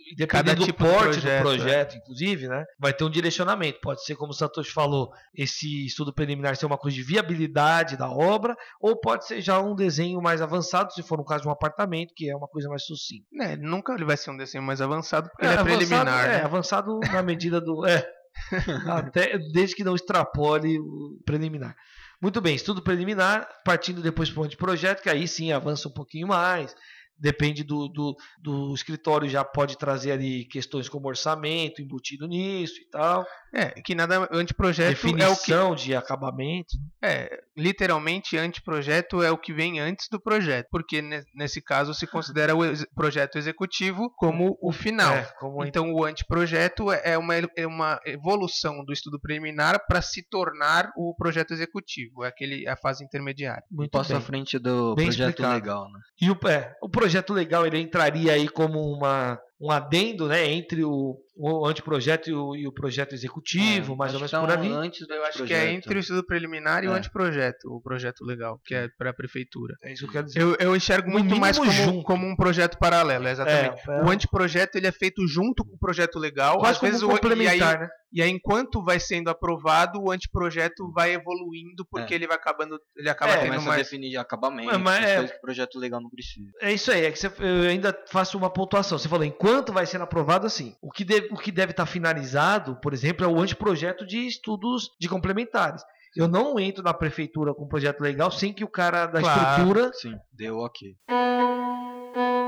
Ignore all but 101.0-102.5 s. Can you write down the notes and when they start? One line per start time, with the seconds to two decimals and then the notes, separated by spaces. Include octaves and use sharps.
101.09 B3
102.15 B3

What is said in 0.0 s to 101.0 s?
dependendo tipo do porte projeto, do projeto, é. inclusive, né, vai ter um direcionamento. Pode ser, como o Satoshi falou, esse estudo preliminar ser uma coisa de viabilidade da obra, ou pode ser já um desenho mais avançado, se for no caso de um apartamento, que é uma coisa mais sucinta. É, nunca ele vai ser um desenho mais avançado, porque é, ele é avançado, preliminar. É, né? avançado na medida do. É, até, desde que não extrapole o preliminar. Muito bem, estudo preliminar, partindo depois para o anteprojeto, que aí sim avança um pouquinho mais, depende do, do, do, escritório, já pode trazer ali questões como orçamento embutido nisso e tal. É, que nada anteprojeto Definição é o que, de acabamento. É, literalmente anteprojeto é o que vem antes do projeto, porque nesse caso se considera o ex projeto executivo como o final. É, como então o anteprojeto é uma, é uma evolução do estudo preliminar para se tornar o projeto executivo, é aquele a fase intermediária. Muito Passo à frente do bem projeto explicado. legal, né? E o, é, o projeto projeto legal ele entraria aí como uma, um adendo né, entre o, o anteprojeto e o, e o projeto executivo, é, mais ou menos por ali. Antes eu acho que é entre o estudo preliminar e é. o anteprojeto, o projeto legal, que é para a prefeitura. É isso que eu quero dizer. Eu, eu enxergo muito mais como, como, um projeto paralelo, exatamente. É, o anteprojeto ele é feito junto com o projeto legal, Quase às vezes complementar, o, e aí, né? E aí, enquanto vai sendo aprovado, o anteprojeto vai evoluindo, porque é. ele vai acabando. Ele acaba é, tendo mais. a definir acabamento, mas, mas é, coisas que o projeto legal não precisa. É isso aí, é que você, eu ainda faço uma pontuação. Você falou, enquanto vai sendo aprovado, assim. O que deve, o que deve estar finalizado, por exemplo, é o anteprojeto de estudos de complementares. Eu não entro na prefeitura com um projeto legal sem que o cara da claro, estrutura. Sim, deu ok.